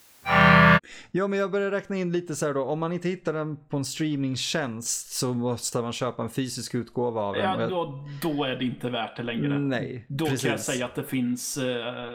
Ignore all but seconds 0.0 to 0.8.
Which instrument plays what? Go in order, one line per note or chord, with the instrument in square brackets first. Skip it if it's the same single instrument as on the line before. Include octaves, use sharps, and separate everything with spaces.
[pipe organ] E2 C3 E3 G3 G5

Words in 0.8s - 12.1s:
Ja, men jag börjar räkna in lite så här då. Om man inte hittar den på en streamingtjänst så måste man köpa en fysisk utgåva av den. Ja, då, då är det inte värt det längre. Nej, Då precis. kan jag säga att det finns eh,